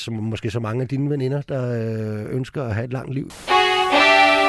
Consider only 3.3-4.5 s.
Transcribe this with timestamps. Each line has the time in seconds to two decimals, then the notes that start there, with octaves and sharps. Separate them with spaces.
3.47 F#4 G#4
3.91 D4 G4 E5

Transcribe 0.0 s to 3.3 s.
så, måske så mange af dine veninder, der øh, ønsker at have et langt liv